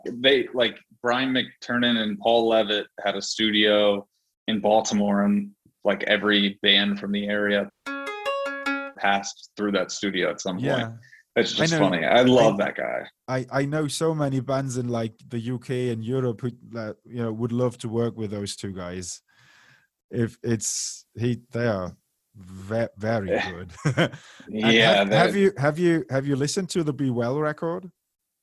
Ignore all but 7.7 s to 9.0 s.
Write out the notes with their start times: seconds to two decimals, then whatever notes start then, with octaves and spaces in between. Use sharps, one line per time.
7.86 C#4
8.07 G#4
8.26 C#5
8.46 C#4
8.66 C#4